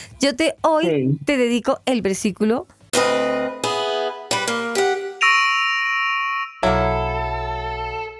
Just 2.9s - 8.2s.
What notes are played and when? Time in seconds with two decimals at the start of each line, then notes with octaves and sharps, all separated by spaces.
2.93 D2 C4 B4 D#5
3.64 B3 E4 G#4
4.31 G3 B4
4.48 A#3
4.75 G4 F#5
5.21 C#6 E6 A#6 D7 D#7 F7
6.63 B1 F#3 A#3 C4 E4 A4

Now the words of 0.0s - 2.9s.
Yo te hoy te dedico el versículo